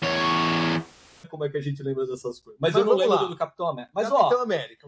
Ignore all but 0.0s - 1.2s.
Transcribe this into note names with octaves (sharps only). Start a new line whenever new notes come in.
E2 C#5